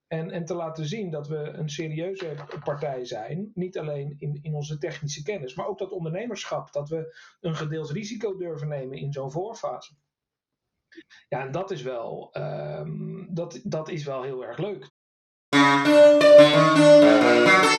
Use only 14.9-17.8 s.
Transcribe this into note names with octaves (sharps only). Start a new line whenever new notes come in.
C#3
D4
D5
D3
D#3
D4
G#2
A#2
F#3
A4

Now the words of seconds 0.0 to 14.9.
En, en te laten zien dat we een serieuze partij zijn. Niet alleen in, in onze technische kennis, maar ook dat ondernemerschap. Dat we een gedeeld risico durven nemen in zo'n voorfase. Ja, en dat is wel, um, dat, dat is wel heel erg leuk.